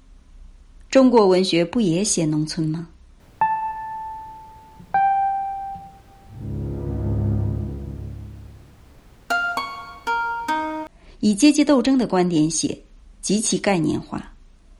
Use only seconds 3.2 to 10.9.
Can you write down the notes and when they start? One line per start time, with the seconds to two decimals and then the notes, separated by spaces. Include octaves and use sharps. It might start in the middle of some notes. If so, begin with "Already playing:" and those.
3.41 A5
4.94 G5
6.32 G#1 C#2
9.30 F5
9.57 C#6
10.07 A#4
10.48 D#4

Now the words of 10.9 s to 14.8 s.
以阶级斗争的观点写，极其概念化。